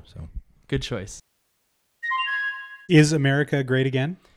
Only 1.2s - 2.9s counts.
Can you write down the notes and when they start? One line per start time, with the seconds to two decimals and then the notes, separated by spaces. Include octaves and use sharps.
2.03 A#6
2.11 C6
2.18 F7
2.26 G#6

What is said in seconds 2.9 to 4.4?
Is America great again?